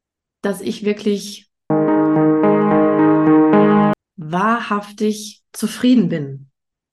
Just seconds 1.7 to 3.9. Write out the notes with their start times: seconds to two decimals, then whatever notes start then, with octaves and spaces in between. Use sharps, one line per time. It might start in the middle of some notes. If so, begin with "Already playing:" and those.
Already playing: D#3 G#3
1.88 D#4
2.16 D#3
2.43 G#3
2.71 D#3
2.99 D#4
3.27 D#3
3.53 G#3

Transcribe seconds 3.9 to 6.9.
wahrhaftig zufrieden bin.